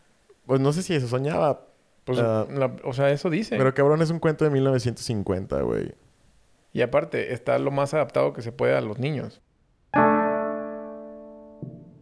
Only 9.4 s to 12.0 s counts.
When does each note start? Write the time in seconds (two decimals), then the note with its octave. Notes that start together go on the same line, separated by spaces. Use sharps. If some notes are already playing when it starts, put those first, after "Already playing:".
9.94 A3 D4 G#5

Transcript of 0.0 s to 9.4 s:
Pues no sé si eso soñaba. Pues, Ah. la- o sea, eso dice. Pero cabrón, es un cuento de 1950, güey. Y aparte, está lo más adaptado que se puede a los niños.